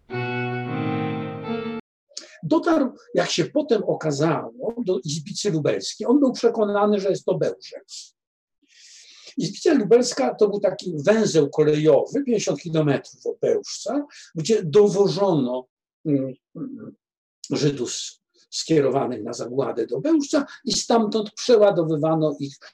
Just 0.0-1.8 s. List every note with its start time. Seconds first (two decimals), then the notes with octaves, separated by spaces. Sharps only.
0.10 B2 F#4
0.67 A2 D#3 C4
1.43 A#3 A4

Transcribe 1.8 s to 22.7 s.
Dotarł, jak się potem okazało, do Izbicy Lubelskiej. On był przekonany, że jest to Bełżec. Izbica Lubelska to był taki węzeł kolejowy, 50 kilometrów od Bełżca, gdzie dowożono mm, Żydów skierowanych na zagładę do Bełżca i stamtąd przeładowywano ich